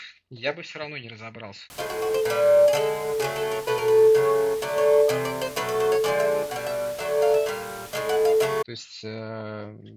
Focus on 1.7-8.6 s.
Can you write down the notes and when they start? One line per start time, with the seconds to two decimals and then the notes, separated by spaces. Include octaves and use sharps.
1.78 A2 F3 G#3 F4
1.90 F#4
2.02 F#4
2.14 C5
2.25 A#2 G3 B4
2.68 G#4
2.73 D3 F3 G#3 A4
3.20 C#3 F#3 A3 G#4
3.36 A4
3.51 A#4
3.67 B2 F#3 A3 B4
3.78 A#4
3.88 B4
4.15 C#3 F#3 A3 C#5
4.62 D3 F#3 A3 D5
4.78 C#5
5.09 C3 E3 D#5
5.25 D5
5.41 C5
5.56 B2 F#3 A3 B4
5.69 B4
5.80 C5
5.92 C#5
6.04 D3 F3 G#3 D5
6.20 E5
6.51 B2 F#5
6.56 G3
6.67 E5
6.98 D3 F#3 A3 E5
7.22 F5
7.34 E5
7.46 A#2 G3 F5
7.93 A2 F3 G#3
8.09 F#5
8.25 F5
8.40 C#3 F#3 A3 E5